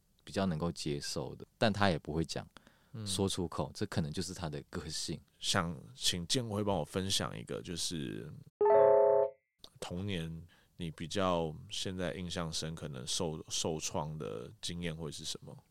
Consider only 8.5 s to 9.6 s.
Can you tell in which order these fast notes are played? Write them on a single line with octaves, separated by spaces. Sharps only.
G#4 A5 E5 C#5 C5